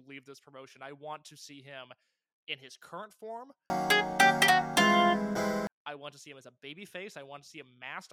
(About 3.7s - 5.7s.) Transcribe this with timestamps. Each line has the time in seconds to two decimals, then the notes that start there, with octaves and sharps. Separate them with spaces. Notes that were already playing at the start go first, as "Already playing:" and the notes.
Already playing: D#3 F#3 A#3 C#4
3.90 G#4
4.19 D#3 F#3 A#3 C#4 G4
4.42 G4
4.48 F#4
4.77 G2 E3 G#3 C4 E4 F4
5.35 G2 E3 G#3 C4 E4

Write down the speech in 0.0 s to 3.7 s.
leave this promotion. I want to see him in his current form.